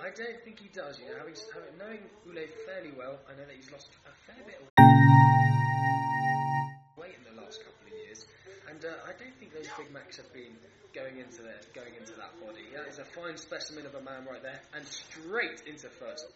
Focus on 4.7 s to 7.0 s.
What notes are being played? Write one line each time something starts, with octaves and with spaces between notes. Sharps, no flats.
A#2 C#3 G5 A#5 A#6